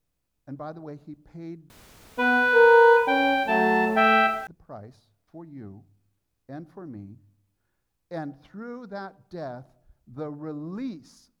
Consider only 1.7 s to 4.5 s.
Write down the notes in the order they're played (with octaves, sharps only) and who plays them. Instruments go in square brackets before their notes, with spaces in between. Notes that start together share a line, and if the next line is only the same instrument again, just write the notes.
[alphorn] B3 [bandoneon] B4
[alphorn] A#4
[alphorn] C#4 [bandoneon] G5
[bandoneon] F#3 A5 [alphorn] A3
[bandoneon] E5 G5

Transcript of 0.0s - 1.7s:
and by the way, he paid